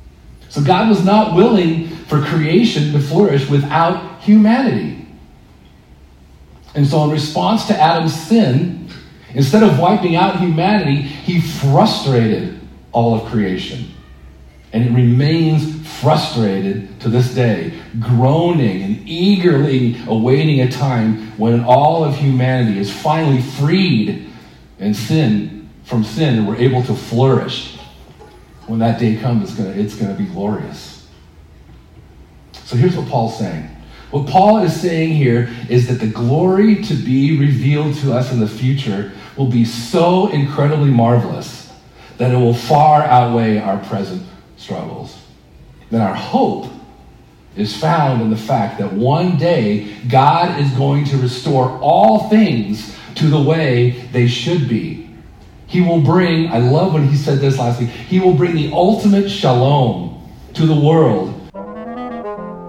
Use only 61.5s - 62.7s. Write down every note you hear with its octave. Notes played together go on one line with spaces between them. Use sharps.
G#2 E3 G3
G#3
A3
A#3
B3
A#3
G#3
F2 C3 F3 G#3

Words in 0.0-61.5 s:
So God was not willing for creation to flourish without humanity. And so, in response to Adam's sin, instead of wiping out humanity, he frustrated all of creation. And it remains frustrated to this day, groaning and eagerly awaiting a time when all of humanity is finally freed and sin from sin and we're able to flourish. When that day comes, it's gonna, it's gonna be glorious. So here's what Paul's saying. What Paul is saying here is that the glory to be revealed to us in the future will be so incredibly marvelous that it will far outweigh our present struggles. Then our hope is found in the fact that one day God is going to restore all things to the way they should be. He will bring, I love when he said this last week, he will bring the ultimate shalom to the world